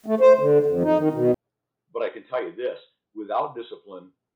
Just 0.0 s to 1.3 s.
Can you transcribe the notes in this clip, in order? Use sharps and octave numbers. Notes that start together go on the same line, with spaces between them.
A3
C5
D3
F2
D#4
D#3
B2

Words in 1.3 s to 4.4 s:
But I can tell you this, without discipline,